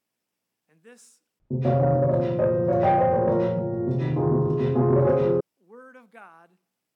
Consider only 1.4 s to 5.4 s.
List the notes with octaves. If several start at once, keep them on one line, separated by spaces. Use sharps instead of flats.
C3
C3 C#5 F5
D#3 C#5 F5
D#3
C#5
A#2 C5 D#5
F3
A#2 C5 D#5
F3
A#2 C#5 F5
F3 D#5 G5
A#2 C5 D#5
A#2 A#4 C#5
F3 A#4 C#5
A#2
F3
A#2
C3
D#3
D#3 F4 G#4
C3
C3
C3
C3 F4 G#4
C3
C#5
C3 G#4 C5
F3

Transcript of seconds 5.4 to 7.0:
word of God